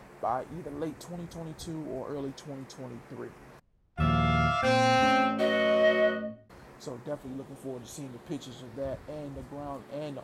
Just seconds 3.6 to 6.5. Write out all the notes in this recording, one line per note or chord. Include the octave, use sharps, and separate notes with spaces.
D#2 A#2 F3 D5 E5 F5
A#2 C4
A2 C#4
F#3 B3 F#4 D#5